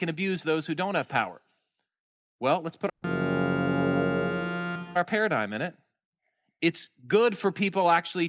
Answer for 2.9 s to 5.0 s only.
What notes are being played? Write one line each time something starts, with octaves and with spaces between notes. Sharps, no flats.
F#1 C#3 F3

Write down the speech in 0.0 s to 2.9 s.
can abuse those who don't have power? Well, let's put